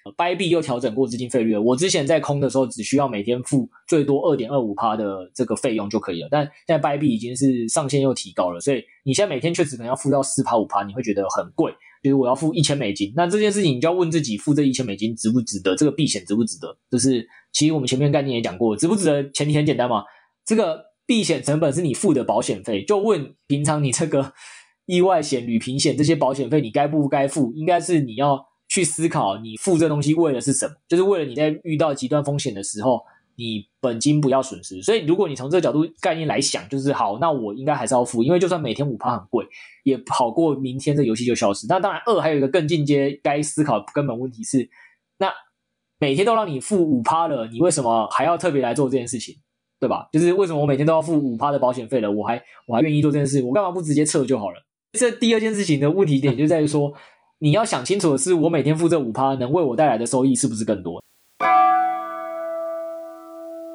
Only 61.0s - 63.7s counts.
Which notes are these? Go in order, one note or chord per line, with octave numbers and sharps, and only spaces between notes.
E4 F#5 D6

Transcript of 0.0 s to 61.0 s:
，Bybit 又调整过资金费率了。我之前在空的时候，只需要每天付最多二点二五趴的这个费用就可以了。但现在 Bybit 已经是上限又提高了，所以你现在每天确实可能要付到四趴五趴，你会觉得很贵。就是我要付一千美金，那这件事情你就要问自己，付这一千美金值不值得？这个避险值不值得？就是其实我们前面概念也讲过，值不值得？前提很简单嘛，这个避险成本是你付的保险费。就问平常你这个意外险、旅平险这些保险费，你该不该付？应该是你要。去思考你付这东西为的是什么，就是为了你在遇到极端风险的时候，你本金不要损失。所以，如果你从这个角度概念来想，就是好，那我应该还是要付，因为就算每天五趴很贵，也好过明天这游戏就消失。那当然，二还有一个更进阶该思考根本问题是，那每天都让你付五趴了，你为什么还要特别来做这件事情，对吧？就是为什么我每天都要付五趴的保险费了，我还我还愿意做这件事，我干嘛不直接撤就好了？这第二件事情的问题点就在于说。你要想清楚的是，我每天付这五趴能为我带来的收益是不是更多？